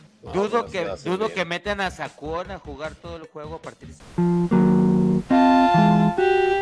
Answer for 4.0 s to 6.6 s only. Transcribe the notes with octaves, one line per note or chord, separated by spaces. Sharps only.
F3
D#2 F#3 A#3
C4 F4 D#5 A5
E3 G#3
F#4 G4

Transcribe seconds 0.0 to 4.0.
No, dudo que, dudo bien. que metan a Sakuon a jugar todo el juego a partir de